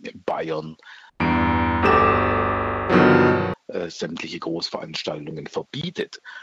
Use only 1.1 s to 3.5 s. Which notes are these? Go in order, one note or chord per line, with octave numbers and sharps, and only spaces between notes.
E2 G2 D7
G1 D2 G4 A4 D6 E7
G2 B2 D3 D#3 F3 F#3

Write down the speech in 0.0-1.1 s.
Bayern